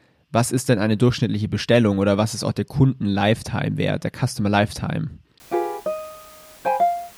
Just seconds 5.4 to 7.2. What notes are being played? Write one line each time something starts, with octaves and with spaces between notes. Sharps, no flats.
F4 G4 G#4 B4
D#5
C5 G5 G#5 B5
F5